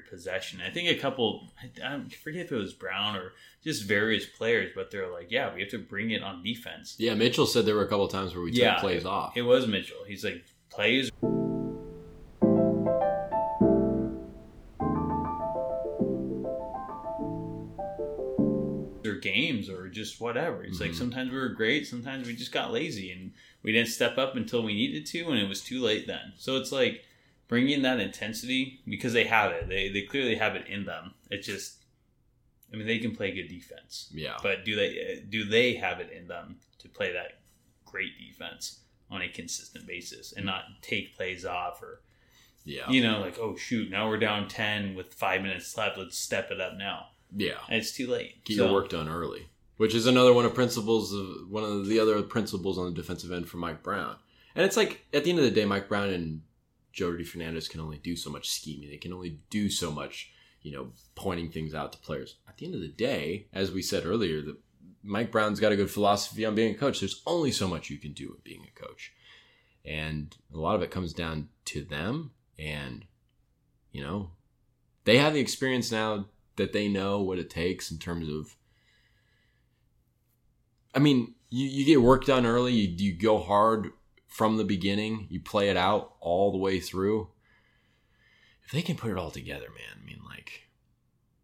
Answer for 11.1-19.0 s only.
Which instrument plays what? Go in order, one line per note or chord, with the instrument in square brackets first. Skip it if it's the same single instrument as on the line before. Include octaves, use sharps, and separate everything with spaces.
[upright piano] C3 E3 A3 A4
A2 E3 G3 G4 C5
C5 E5
C5 E5
D5 G5
E5 A5
C2 C3 A3 E4
E2 D3 A3 D4 G5 C6
A5 D6
A5 D6
A5 D6
E5 A5
C5 E5
C5 E5
A4 D5
C3 G3 E4 G4 C5
G4
A4
C5 E5
E5 A5
G5 C6
A5 D6
E5 A5
A2 E3 A3 D4
D5 G5
A4 D5
G4 C5
D2 D3 G3 D4 G4 C5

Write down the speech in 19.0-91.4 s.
or games or just whatever. It's like Mhm. sometimes we were great, sometimes we just got lazy and we didn't step up until we needed to, and it was too late then. So it's like bringing that intensity because they have it. They they clearly have it in them. It's just, I mean, they can play good defense, yeah, but do they do they have it in them to play that great defense on a consistent basis and not take plays off or yeah, you know like oh shoot now we're down 10 with five minutes left let's step it up now yeah. and it's too late. Get So- your work done early, which is another one of principles of one of the other principles on the defensive end for Mike Brown. And it's like at the end of the day, Mike Brown and Jordi Fernandez can only do so much scheming. They can only do so much, you know, pointing things out to players. At the end of the day, as we said earlier, that Mike Brown's got a good philosophy on being a coach. There's only so much you can do with being a coach. And a lot of it comes down to them and you know, they have the experience now that they know what it takes in terms of I mean, you, you get work done early, you, you go hard from the beginning, you play it out all the way through. If they can put it all together, man, I mean, like,